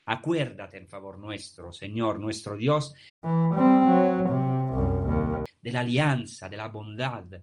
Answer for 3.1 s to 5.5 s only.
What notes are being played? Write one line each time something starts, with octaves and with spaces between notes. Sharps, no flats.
E3
G3 C4
F#3
C3
C2 F#2
D#2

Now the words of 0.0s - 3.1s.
Acuérdate en favor nuestro, Señor nuestro Dios,